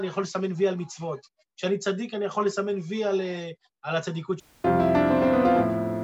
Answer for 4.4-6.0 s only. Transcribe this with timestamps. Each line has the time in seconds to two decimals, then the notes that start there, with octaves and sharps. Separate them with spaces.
4.64 F2 C3 G3 F4
4.80 E4
4.95 D4
5.10 C4
5.22 C4
5.33 B3
5.45 F4
5.56 A2 F3 E4